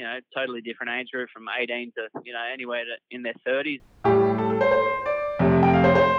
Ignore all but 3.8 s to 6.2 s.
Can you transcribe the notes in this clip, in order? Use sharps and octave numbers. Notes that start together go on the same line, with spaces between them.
A2 G3 G4
A4
A4
C5
C5
D5
F2 C3 A3
G5
F5
C5
C5